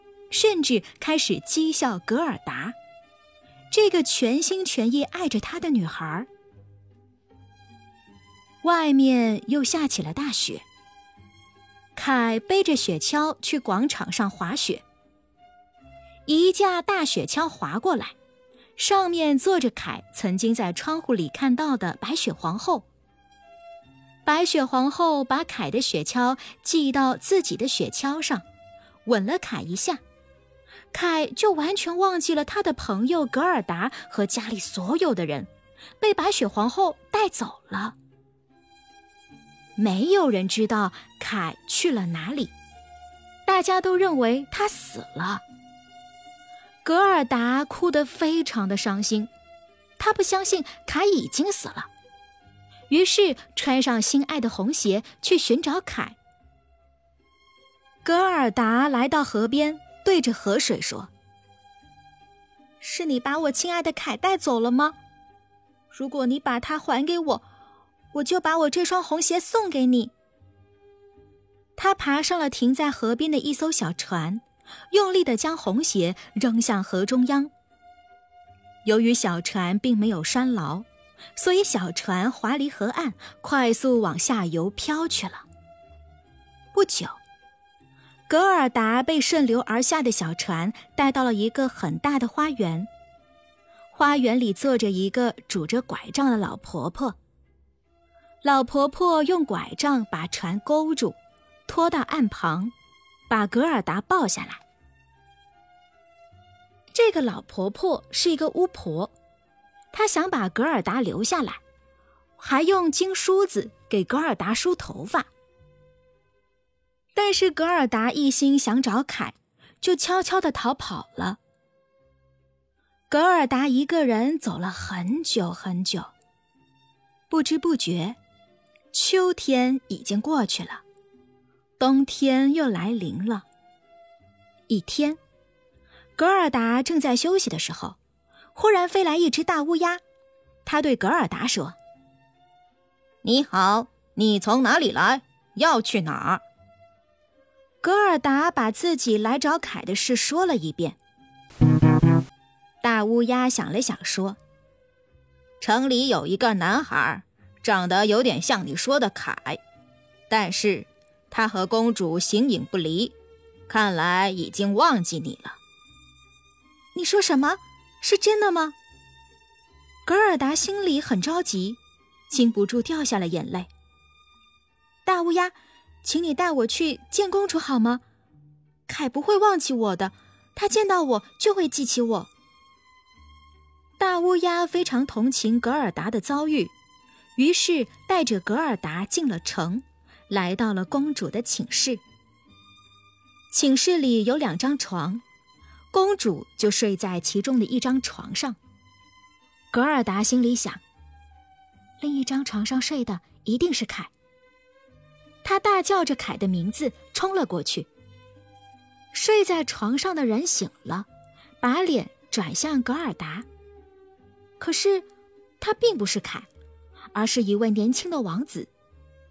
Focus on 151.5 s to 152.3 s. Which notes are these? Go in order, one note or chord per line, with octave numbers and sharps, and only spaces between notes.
B2 D#3
B2 D#3
C3 E3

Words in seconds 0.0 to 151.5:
甚至开始讥笑格尔达。这个全心全意爱着他的女孩。外面又下起了大雪。凯背着雪橇去广场上滑雪。一架大雪橇滑过来，上面坐着凯曾经在窗户里看到的白雪皇后。白雪皇后把凯的雪橇系到自己的雪橇上，吻了凯一下。凯就完全忘记了他的朋友格尔达和家里所有的人，被白雪皇后带走了。没有人知道凯去了哪里，大家都认为他死了。格尔达哭得非常的伤心，他不相信凯已经死了，于是穿上心爱的红鞋去寻找凯。格尔达来到河边。对着河水说：“是你把我亲爱的凯带走了吗？如果你把它还给我，我就把我这双红鞋送给你。”他爬上了停在河边的一艘小船，用力的将红鞋扔向河中央。由于小船并没有拴牢，所以小船滑离河岸，快速往下游飘去了。不久。格尔达被顺流而下的小船带到了一个很大的花园，花园里坐着一个拄着拐杖的老婆婆。老婆婆用拐杖把船勾住，拖到岸旁，把格尔达抱下来。这个老婆婆是一个巫婆，她想把格尔达留下来，还用金梳子给格尔达梳头发。但是格尔达一心想找凯，就悄悄的逃跑了。格尔达一个人走了很久很久，不知不觉，秋天已经过去了，冬天又来临了。一天，格尔达正在休息的时候，忽然飞来一只大乌鸦，他对格尔达说：“你好，你从哪里来？要去哪儿？”格尔达把自己来找凯的事说了一遍。